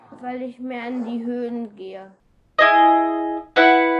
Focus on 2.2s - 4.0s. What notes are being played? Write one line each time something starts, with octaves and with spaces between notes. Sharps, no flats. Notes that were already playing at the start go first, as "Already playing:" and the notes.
E4 G#4 D#5
E4 B4 F#5